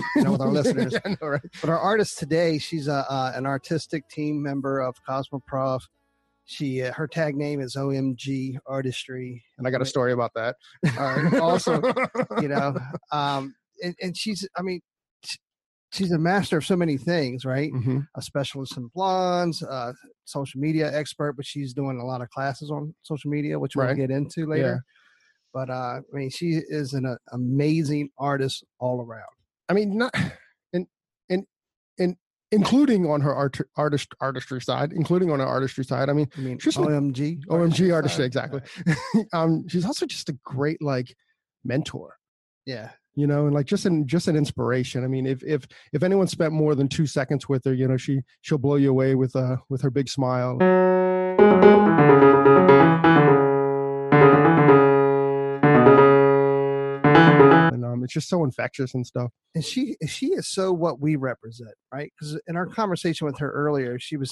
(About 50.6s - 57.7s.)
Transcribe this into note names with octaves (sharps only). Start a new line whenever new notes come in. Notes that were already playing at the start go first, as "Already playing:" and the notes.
Already playing: F#3
G#3
F#3
G#3
G#3
E3
D3
C#3
C#3
C#3
C#3
F#3
C#3
E3
E3
D3
C#3
D3
C#3
D3
E3
D3
C#3
D3
B2
C#3
C#3
D3
E3
D3
C#3
E3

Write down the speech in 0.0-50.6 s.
you know with our listeners. Yeah, know, right? But our artist today, she's uh, uh, an artistic team member of Cosmoprof. She uh, her tag name is OMG Artistry. And I got a story about that. All right. Also, you know, um, and, and she's, I mean, she's a master of so many things, right? Mhm. A specialist in blondes, uh, social media expert, but she's doing a lot of classes on social media, which we'll get into later. But uh, I mean, she is an uh, amazing artist all around. I mean, not and and and including on her art, artist artistry side, including on her artistry side. I mean, I mean, She's like- OMG, OMG Uh, artistry, exactly. um, she's also just a great like mentor. Yeah, you know, and like just an just an inspiration. I mean, if if if anyone spent more than two seconds with her, you know, she she'll blow you away with uh with her big smile,